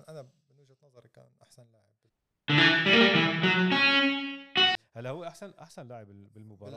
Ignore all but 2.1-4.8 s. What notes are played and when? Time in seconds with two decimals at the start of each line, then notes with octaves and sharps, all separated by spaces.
2.50 D3
2.58 E3
2.86 G3
2.93 A#3
3.01 G3
3.15 E3
3.43 F#3
3.72 C#4
4.57 F#4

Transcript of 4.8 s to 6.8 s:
هلا هو احسن أحسن لاعب بال- بالمباراة.